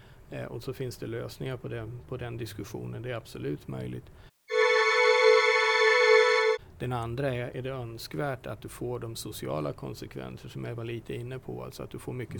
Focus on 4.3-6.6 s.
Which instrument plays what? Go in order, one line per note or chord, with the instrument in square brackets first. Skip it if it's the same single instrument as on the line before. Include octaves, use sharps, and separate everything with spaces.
[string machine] A4 B4 C#6 A6 C7 C#7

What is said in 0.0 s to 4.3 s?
Eh, och så finns det lösningar på den, på den diskussionen, det är absolut möjligt.